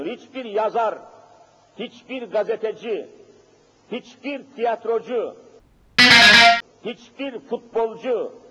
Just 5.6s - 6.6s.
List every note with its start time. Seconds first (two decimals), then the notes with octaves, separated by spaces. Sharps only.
5.99 B3
6.11 A#3
6.22 G#3
6.34 A#3